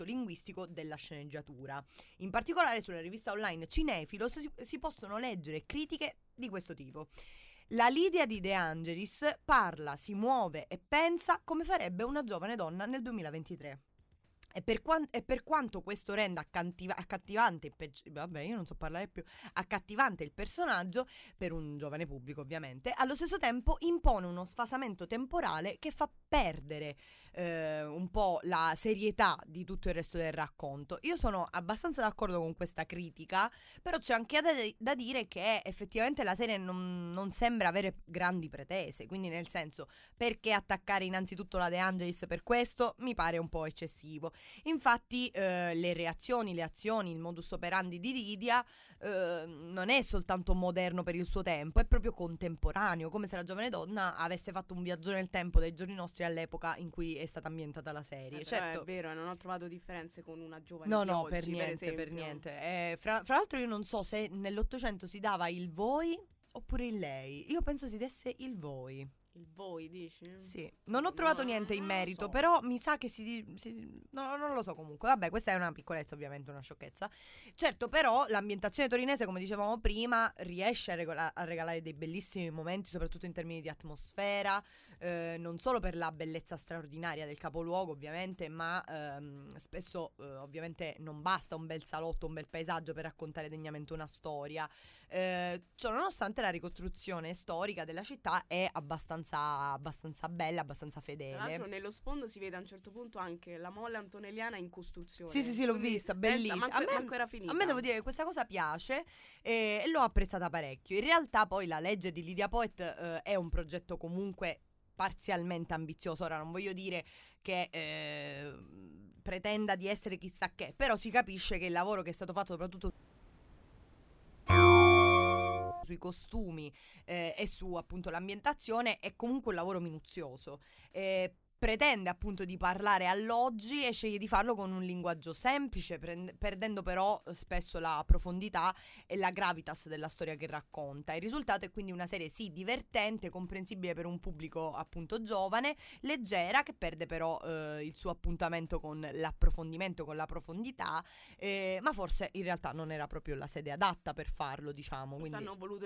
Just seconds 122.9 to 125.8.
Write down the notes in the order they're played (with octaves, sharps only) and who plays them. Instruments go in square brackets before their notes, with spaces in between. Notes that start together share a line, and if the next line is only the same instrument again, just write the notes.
[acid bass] F#2 [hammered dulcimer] F4 [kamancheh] C#6 D6